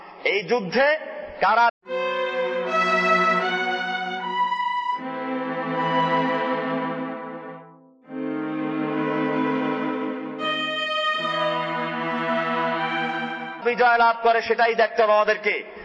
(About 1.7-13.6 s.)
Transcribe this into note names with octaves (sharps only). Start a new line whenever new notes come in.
F#3 B3 C5
E5
F#5
B5
E3 A3 C4
B5
D#3 A3 C4
B4
D#5
E3 B3
E5
G5